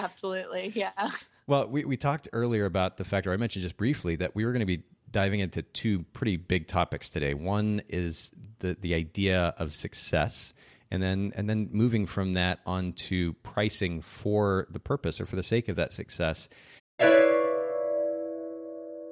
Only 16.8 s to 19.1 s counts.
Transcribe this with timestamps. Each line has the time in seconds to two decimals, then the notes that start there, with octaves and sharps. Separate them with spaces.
16.99 E4 B4 C#5 D5 E5 F5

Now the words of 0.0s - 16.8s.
absolutely, yeah. Well, we, we talked earlier about the fact, or I mentioned just briefly, that we were going to be diving into two pretty big topics today. One is the the idea of success, and then and then moving from that onto pricing for the purpose or for the sake of that success.